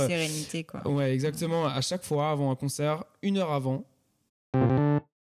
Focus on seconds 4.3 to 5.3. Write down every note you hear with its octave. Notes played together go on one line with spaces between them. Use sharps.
C3
A#2
C3
D3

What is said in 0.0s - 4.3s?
Ouais, de sérénité quoi. Ouais, exactement. À chaque fois avant un concert, une heure avant,